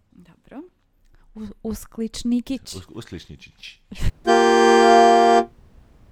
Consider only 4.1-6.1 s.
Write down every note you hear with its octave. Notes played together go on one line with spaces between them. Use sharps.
A#3 F4 G4 G6